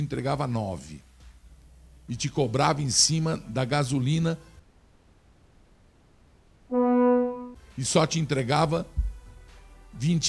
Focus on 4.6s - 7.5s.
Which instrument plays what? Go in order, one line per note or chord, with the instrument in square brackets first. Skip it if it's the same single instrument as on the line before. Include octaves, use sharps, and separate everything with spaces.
[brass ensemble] B3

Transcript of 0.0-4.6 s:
entregava 9. E te cobrava em cima da gasolina